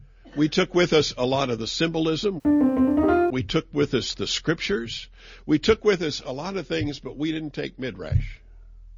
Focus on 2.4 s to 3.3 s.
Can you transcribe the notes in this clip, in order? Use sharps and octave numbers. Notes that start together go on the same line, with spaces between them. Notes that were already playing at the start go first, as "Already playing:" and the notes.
D4
C4
C4
D4
D#4
G4
F4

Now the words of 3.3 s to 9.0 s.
We took with us the scriptures. We took with us a lot of things, but we didn't take midrash.